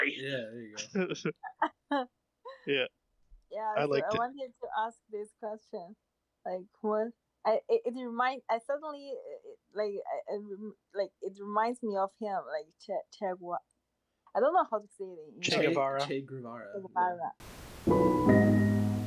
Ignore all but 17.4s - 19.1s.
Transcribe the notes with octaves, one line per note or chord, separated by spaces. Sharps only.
B1 E3 F4 A4 B4 B5
G#2 B3 G4 D#5 A#6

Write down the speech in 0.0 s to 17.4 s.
Yeah, there you go. Yeah, I so liked I it. wanted to ask this question. Like, what? I it, it remind I suddenly it, like I, I like it reminds me of him like Che Che Guevara. I don't know how to say it in Che Guevara. Che Guevara. Che yeah. Guevara.